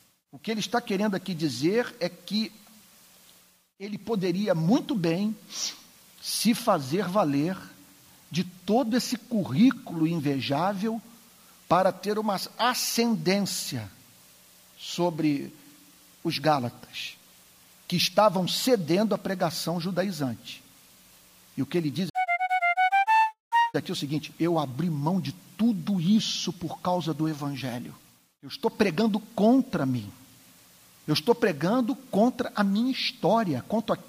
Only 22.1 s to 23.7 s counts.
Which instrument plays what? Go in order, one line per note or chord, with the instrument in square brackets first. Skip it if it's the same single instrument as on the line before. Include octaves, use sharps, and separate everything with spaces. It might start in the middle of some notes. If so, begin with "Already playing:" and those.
[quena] F#5
F5
F#5
F#5
F5
F#5
G5
A5
A#5